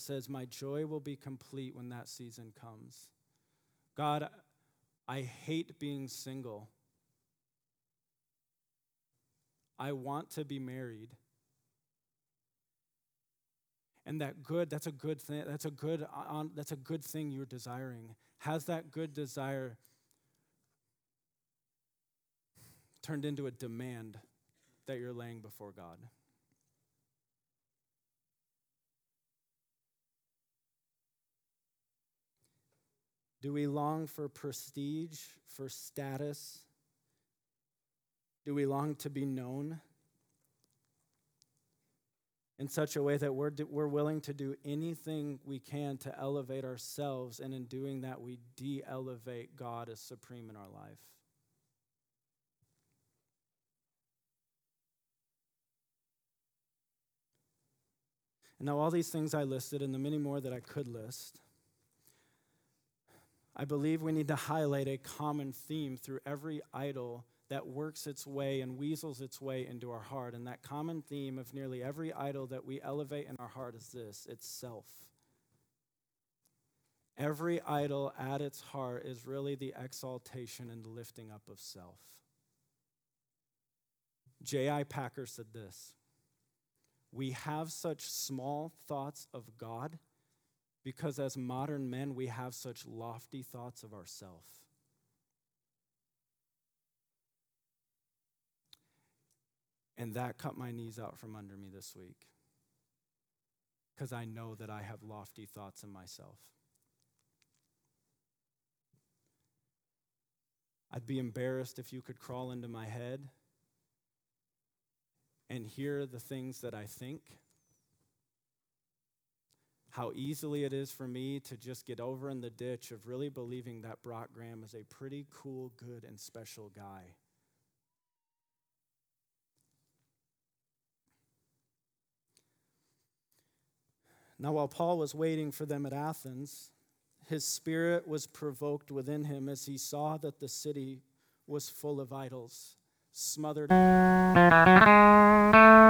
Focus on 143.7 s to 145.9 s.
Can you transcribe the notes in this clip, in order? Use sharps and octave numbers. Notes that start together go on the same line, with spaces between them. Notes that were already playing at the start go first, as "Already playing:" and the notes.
Already playing: F#3
F3
E3
F#3
G3
A3
G#3
A3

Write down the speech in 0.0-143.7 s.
says, My joy will be complete when that season comes. God, I hate being single. I want to be married. And that good, that's a good thing. That's a good, uh, that's a good thing you're desiring. Has that good desire turned into a demand that you're laying before God? Do we long for prestige, for status? Do we long to be known in such a way that we're, we're willing to do anything we can to elevate ourselves, and in doing that, we de elevate God as supreme in our life? And now, all these things I listed, and the many more that I could list, I believe we need to highlight a common theme through every idol that works its way and weasels its way into our heart. And that common theme of nearly every idol that we elevate in our heart is this it's self. Every idol at its heart is really the exaltation and the lifting up of self. J.I. Packer said this We have such small thoughts of God because as modern men, we have such lofty thoughts of ourselves. And that cut my knees out from under me this week because I know that I have lofty thoughts in myself. I'd be embarrassed if you could crawl into my head and hear the things that I think how easily it is for me to just get over in the ditch of really believing that Brock Graham is a pretty cool, good, and special guy. Now, while Paul was waiting for them at Athens, his spirit was provoked within him as he saw that the city was full of idols, smothered